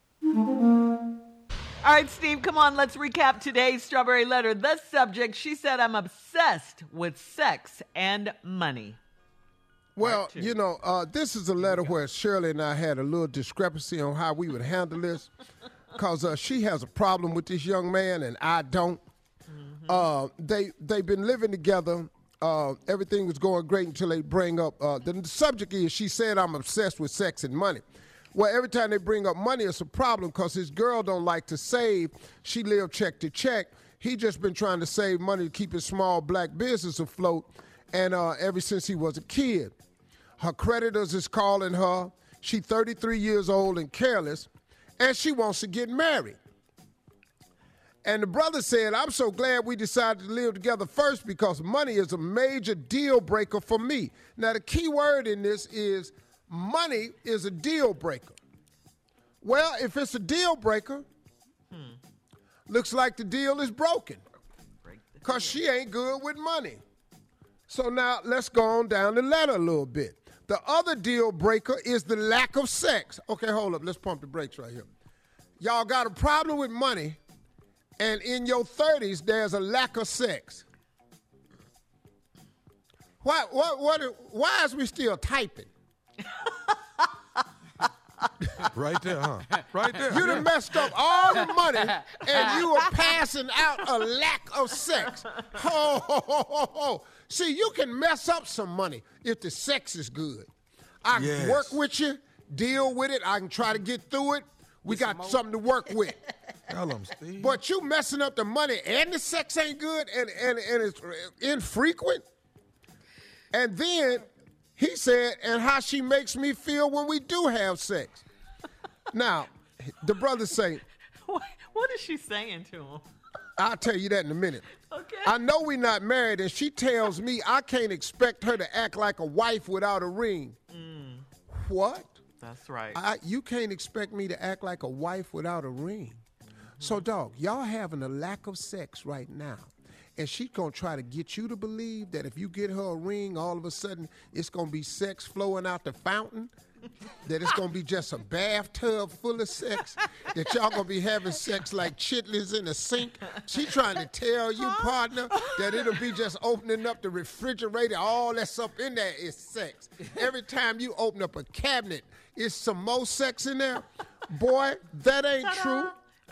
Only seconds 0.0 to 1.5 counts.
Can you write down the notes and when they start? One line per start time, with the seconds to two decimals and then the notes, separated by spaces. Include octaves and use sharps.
0.23 D#4
0.34 A3
0.46 C4
0.58 A#3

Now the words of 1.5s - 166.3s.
All right, Steve, come on. Let's recap today's strawberry letter. The subject: She said, "I'm obsessed with sex and money." Well, you know, uh, this is a letter where Shirley and I had a little discrepancy on how we would handle this because uh, she has a problem with this young man and I don't. Uh, they they've been living together. Uh, everything was going great until they bring up uh, the subject is she said I'm obsessed with sex and money. Well, every time they bring up money, it's a problem because his girl don't like to save. She live check to check. He just been trying to save money to keep his small black business afloat, and uh, ever since he was a kid, her creditors is calling her. She 33 years old and careless, and she wants to get married. And the brother said, I'm so glad we decided to live together first because money is a major deal breaker for me. Now, the key word in this is money is a deal breaker. Well, if it's a deal breaker, hmm, looks like the deal is broken because she ain't good with money. So now let's go on down the ladder a little bit. The other deal breaker is the lack of sex. Okay, hold up. Let's pump the brakes right here. Y'all got a problem with money, and in your 30s, there's a lack of sex. Why, what, what, why is we still typing? Right there, huh? Right there. You done messed up all the money, and you are passing out a lack of sex. Ho, ho, ho, ho, ho. See, you can mess up some money if the sex is good. I can Yes. work with you, deal with it. I can try to get through it. We got something to work with. Tell 'em, Steve. But you messing up the money and the sex ain't good and, and, and it's infrequent. And then he said, and how she makes me feel when we do have sex. Now, the brother say, What, what is she saying to him? I'll tell you that in a minute. Okay. I know we're not married, and she tells me I can't expect her to act like a wife without a ring. Mm. What? That's right. I, you can't expect me to act like a wife without a ring. So, dog, y'all having a lack of sex right now. And she's gonna try to get you to believe that if you get her a ring, all of a sudden it's gonna be sex flowing out the fountain. That it's gonna be just a bathtub full of sex. That y'all gonna be having sex like chitlins in a sink. She trying to tell you, partner, that it'll be just opening up the refrigerator. All that's up in there is sex. Every time you open up a cabinet, it's some more sex in there. Boy, that ain't true.